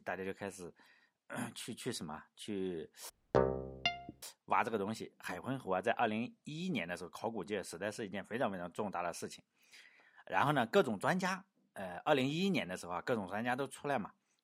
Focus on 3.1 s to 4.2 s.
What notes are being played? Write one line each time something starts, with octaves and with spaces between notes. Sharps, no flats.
C2 C3 F#3
F5